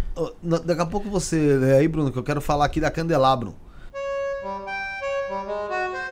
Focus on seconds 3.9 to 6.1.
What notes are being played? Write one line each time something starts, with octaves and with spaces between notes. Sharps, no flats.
C#5
G3
G5
C#5
G3
G#3
F#4
C5